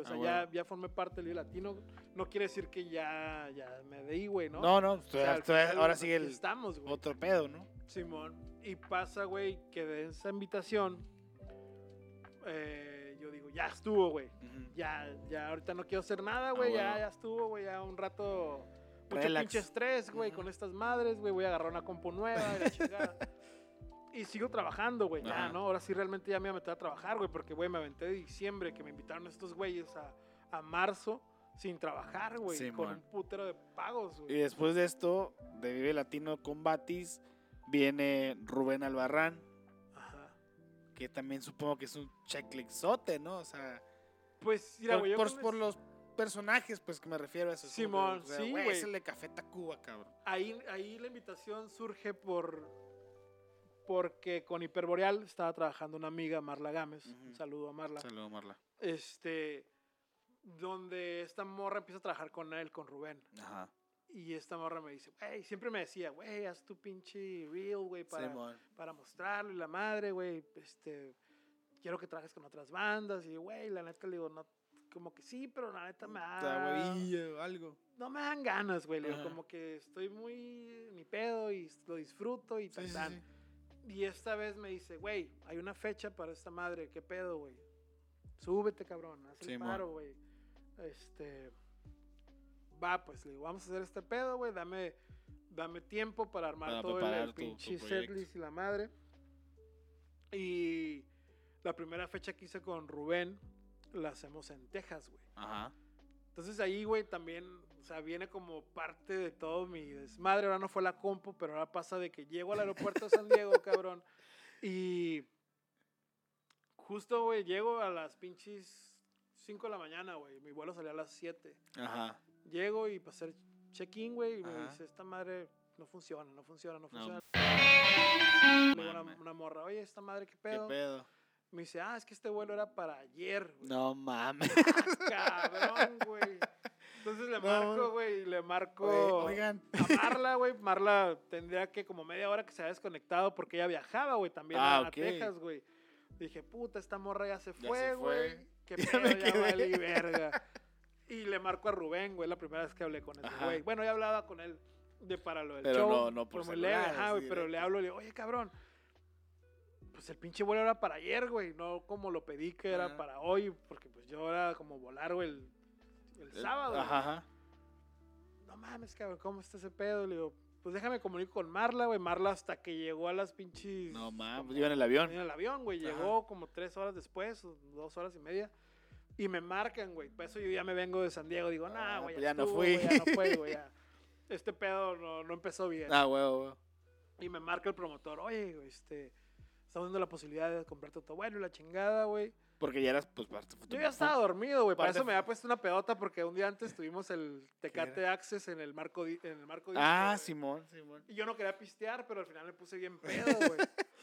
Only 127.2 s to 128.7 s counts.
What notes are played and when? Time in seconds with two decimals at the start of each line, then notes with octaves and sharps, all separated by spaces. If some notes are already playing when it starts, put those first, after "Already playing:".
127.36 F2 D3
127.59 C#4
127.84 G3
127.97 E4 B5
128.21 G5
128.43 C#4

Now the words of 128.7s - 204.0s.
Le digo a una, una morra, oye, esta madre, ¿qué ¿Qué pedo? pedo? Me dice, ah, es que este vuelo era para ayer. güey". No mames. Cabrón, güey. Entonces le No. marco, güey, y le marco Oye, oigan. a Marla, güey. Marla tendría que como media hora que se había desconectado porque ella viajaba, güey, también Ah, a, a ok. Texas, güey. Dije, puta, esta morra ya se fue, güey. Qué Ya pedo, ya valí verga. Y le marco a Rubén, güey, la primera vez que hablé con ese güey. Bueno, ya hablaba con él de para lo del Pero show. no- no por pero ajá, güey, pero le hablo y le digo, oye, cabrón. Pues el pinche vuelo era para ayer, güey, no como lo pedí que era Ajá. para hoy, porque pues yo era como volar, güey, el, el sábado. Ajá, ajá. No mames, cabrón, ¿cómo está ese pedo? Le digo, pues déjame comunico con Marla, güey. Marla hasta que llegó a las pinches... No mames, pues iba en el avión. en el avión, güey. Llegó como tres horas después, dos horas y media. Y me marcan, güey. Por eso yo ya me vengo de San Diego. Digo, Ah, nah, güey, pues ya, ya no fui". güey, ya no fue, güey. Este pedo no, no empezó bien. Ah, huevo, huevo. Y me marca el promotor, oye, güey, este... Estamos viendo la posibilidad de comprarte tu vuelo y la chingada, güey. Porque ya eras, pues, parte. Yo ya estaba dormido, güey. Para eso me había puesto una pedota porque un día antes tuvimos el Tecate? Access en el marco, en el marco Ah, güey. Simón, Simón. Y yo no quería pistear, pero al final me puse bien pedo, güey.